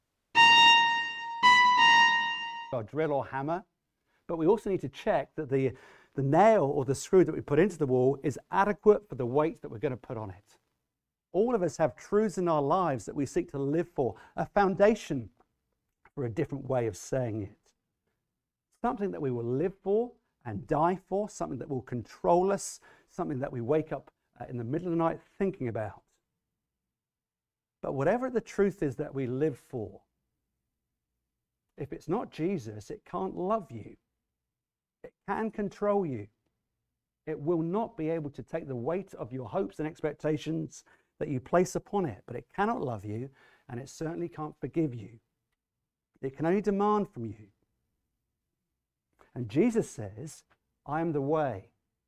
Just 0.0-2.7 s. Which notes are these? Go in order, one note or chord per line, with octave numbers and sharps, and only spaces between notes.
A#5
B5
A#5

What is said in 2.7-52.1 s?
our drill or hammer. But we also need to check that the, the nail or the screw that we put into the wall is adequate for the weight that we're going to put on it. All of us have truths in our lives that we seek to live for, a foundation for a different way of saying it. Something that we will live for and die for, something that will control us, something that we wake up uh, in the middle of the night thinking about. But whatever the truth is that we live for, if it's not Jesus, it can't love you. It can control you. It will not be able to take the weight of your hopes and expectations that you place upon it, but it cannot love you and it certainly can't forgive you. It can only demand from you. And Jesus says, I am the way,